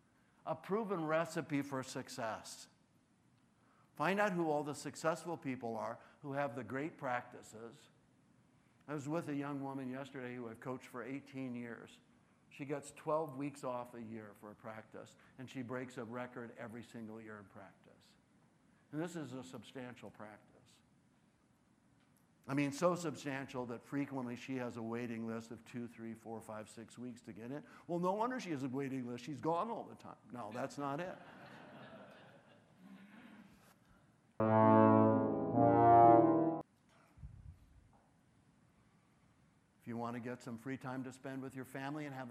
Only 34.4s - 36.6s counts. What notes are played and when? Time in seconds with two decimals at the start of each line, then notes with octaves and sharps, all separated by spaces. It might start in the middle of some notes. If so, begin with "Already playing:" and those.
Already playing: A2
34.59 C3 F3 A#3 C#4
35.07 E2 C3 E3 G#3 C4
35.54 F2 A#2 D3 G3 A#3 D4
36.02 D#3 G3 B3 E4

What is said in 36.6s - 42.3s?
If you want to get some free time to spend with your family and have